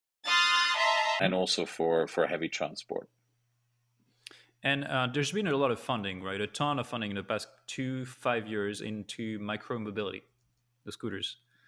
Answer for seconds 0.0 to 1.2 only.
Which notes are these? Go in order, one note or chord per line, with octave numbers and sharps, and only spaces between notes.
C6 D#6 F6 F#6 A6
D#5 E5 A5 A#5 C6